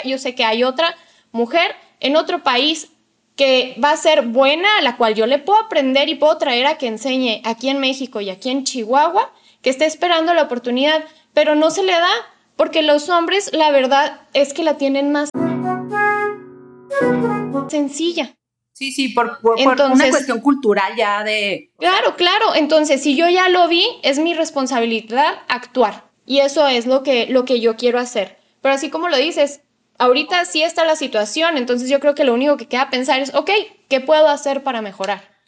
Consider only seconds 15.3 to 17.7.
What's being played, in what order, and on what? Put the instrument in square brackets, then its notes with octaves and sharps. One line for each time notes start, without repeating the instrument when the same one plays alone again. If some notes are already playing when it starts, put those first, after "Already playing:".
[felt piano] C#3 F#3 B3 [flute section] E4
[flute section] F#4
G#4
C#5
[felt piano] D#3 F#3 B3 F#4 [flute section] B4
[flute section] A#4
G#4
C#4